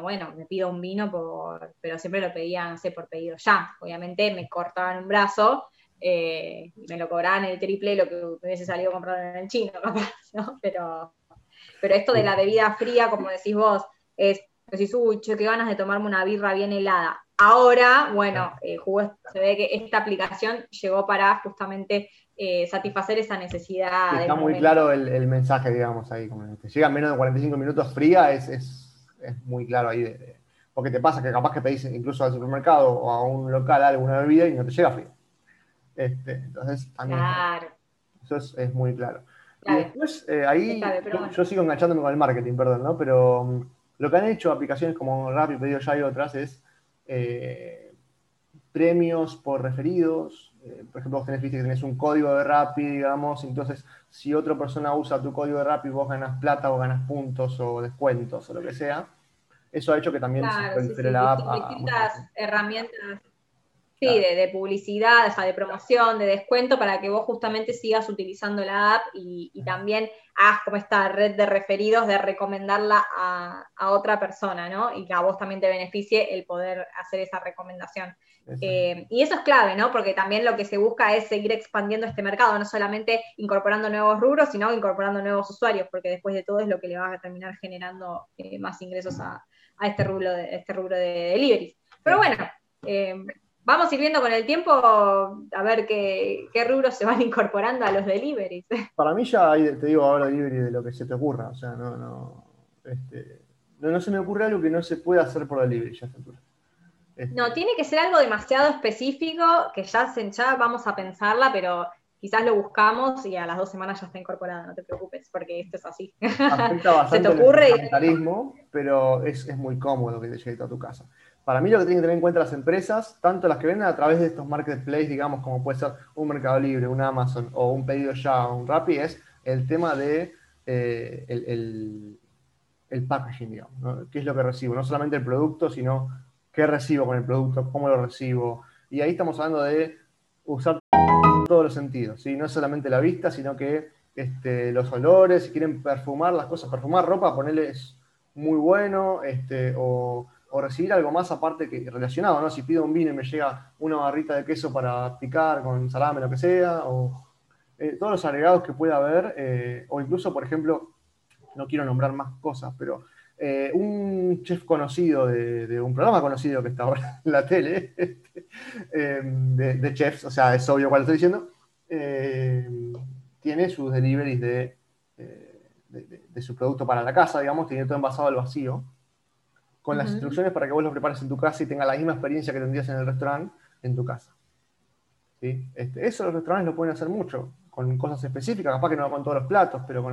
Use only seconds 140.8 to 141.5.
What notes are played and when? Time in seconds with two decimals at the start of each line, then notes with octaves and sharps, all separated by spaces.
140.93 E2 G5 A#5
141.08 E2 G#5 B5
141.23 D#3 B5 D#6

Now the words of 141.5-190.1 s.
todos los sentidos, ¿sí? no es solamente la vista, sino que este, los olores, si quieren perfumar las cosas, perfumar ropa, ponerles muy bueno, este, o o recibir algo más aparte que relacionado, ¿no? Si pido un vino y me llega una barrita de queso para picar con salame, lo que sea, o eh, todos los agregados que pueda haber, eh, o incluso, por ejemplo, no quiero nombrar más cosas, pero eh, un chef conocido de, un programa conocido que está ahora en la tele, este, de, chefs, o sea, es obvio cuál estoy diciendo, tiene sus deliveries de, de, su producto para la casa, digamos, tiene todo envasado al vacío con las instrucciones para que vos lo prepares en tu casa y tengas la misma experiencia que tendrías en el restaurante en tu casa. ¿Sí? Este, eso los restaurantes lo pueden hacer mucho, con cosas específicas, capaz que no con todos los platos, pero con